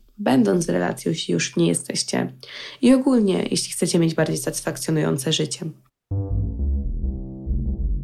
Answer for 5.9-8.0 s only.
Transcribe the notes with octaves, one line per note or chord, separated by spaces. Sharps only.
G2
A1
C#2
E1
C2
F1
C2
F#1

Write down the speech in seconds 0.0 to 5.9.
będąc w relacji, jeśli już nie jesteście. I ogólnie, jeśli chcecie mieć bardziej satysfakcjonujące życie,